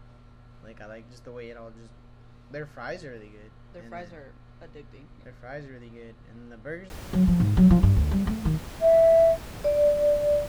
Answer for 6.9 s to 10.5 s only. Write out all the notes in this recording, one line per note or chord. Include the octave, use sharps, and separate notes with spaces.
F#3
F3
G#2
F#3
F3
G2
D2
G3
A3
D#3
E5
D5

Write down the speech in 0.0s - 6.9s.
Like I like just the way it all just. Their fries are really good. their and fries are addicting. Their fries are really good, and the burgers.